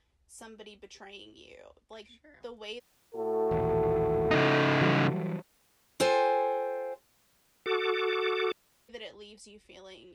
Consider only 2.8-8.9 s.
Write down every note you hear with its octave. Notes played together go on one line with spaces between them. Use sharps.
A2 F#4 A4
D#1 A1
C#3 D#4
E3 F#3 G3
F4 A4 C5 G5 G#5
F#4 A4 D6